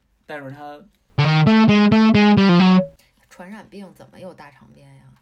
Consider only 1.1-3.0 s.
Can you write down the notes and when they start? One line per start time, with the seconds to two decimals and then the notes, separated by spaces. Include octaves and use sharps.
1.18 D3
1.24 D#3
1.47 A3
1.69 G#3
1.92 A3
2.15 G#3
2.37 G3
2.49 F3
2.60 F#3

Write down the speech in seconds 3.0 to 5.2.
传染病怎么有大场面呀？